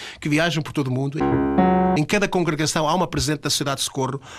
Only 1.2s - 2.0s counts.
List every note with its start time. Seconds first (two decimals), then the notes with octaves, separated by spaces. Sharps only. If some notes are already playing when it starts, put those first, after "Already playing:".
Already playing: C#2
1.32 C#2
1.58 F#3